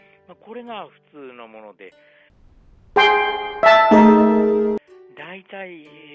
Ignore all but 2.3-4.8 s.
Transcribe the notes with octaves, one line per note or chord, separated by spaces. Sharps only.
G#4 G5 C6
E5 A5
A3 D#4 G#4 A#4